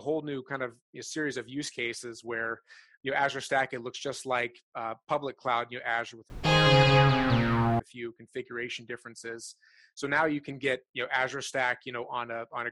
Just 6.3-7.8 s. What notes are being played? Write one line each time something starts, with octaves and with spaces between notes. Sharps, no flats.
D#3 G#4 C5
C#3
C#3
C3
A#2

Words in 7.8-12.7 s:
a few configuration differences. So now you can get you know Azure Stack, you know on a on a